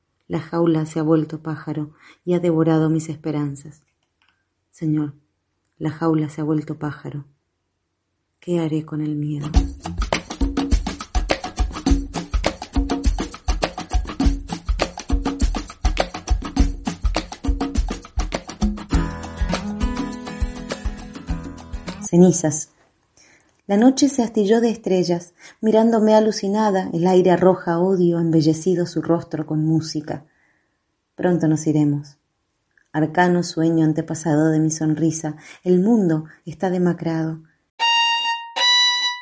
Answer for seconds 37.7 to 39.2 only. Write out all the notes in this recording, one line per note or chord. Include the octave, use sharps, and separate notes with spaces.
A#5
B5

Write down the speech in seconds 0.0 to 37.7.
la jaula se ha vuelto pájaro y ha devorado mis esperanzas. Señor, la jaula se ha vuelto pájaro. ¿Qué haré con el miedo? Cenizas. La noche se astilló de estrellas, mirándome alucinada, el aire arroja odio, embellecido su rostro con música. Pronto nos iremos. Arcano sueño antepasado de mi sonrisa, el mundo está demacrado,